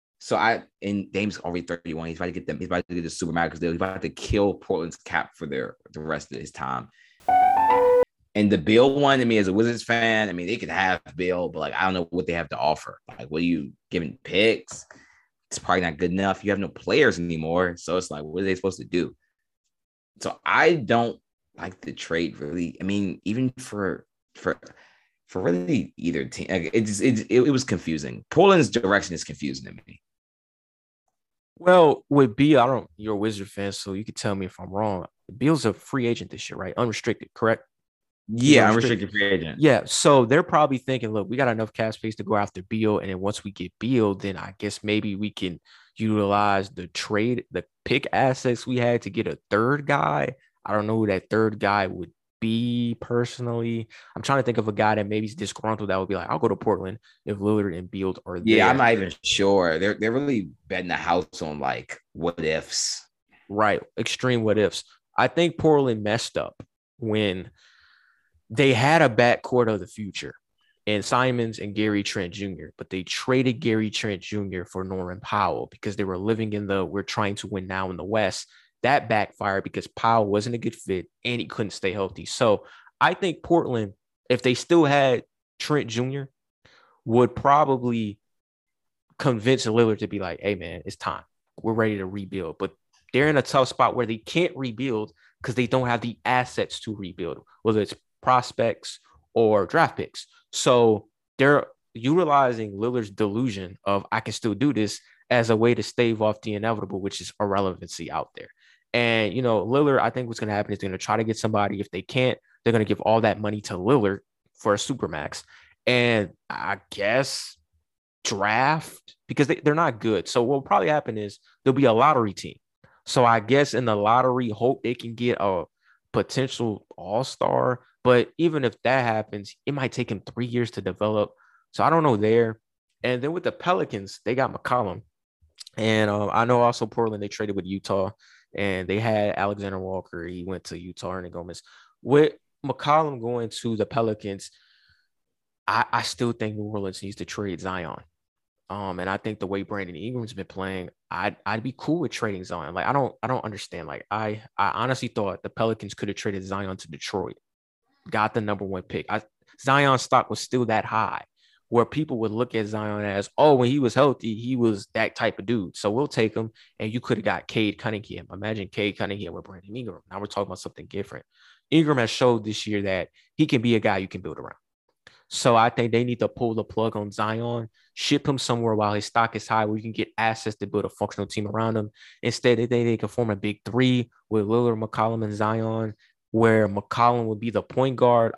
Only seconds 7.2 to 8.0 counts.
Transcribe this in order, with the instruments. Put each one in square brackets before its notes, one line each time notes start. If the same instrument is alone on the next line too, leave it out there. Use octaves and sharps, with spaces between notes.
[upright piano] F#5
G5
A5
[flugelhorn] B4 [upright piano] B5